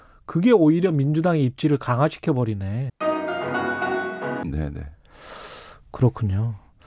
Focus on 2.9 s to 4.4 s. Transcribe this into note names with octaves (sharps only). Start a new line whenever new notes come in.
F#2 D#4 D#5
F4 F5
C#3 G#3 B3
F#4 F#5
F#2 F#4 F#5
C#3 G#3 B3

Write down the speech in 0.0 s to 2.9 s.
그게 오히려 민주당의 입지를 강화시켜 버리네.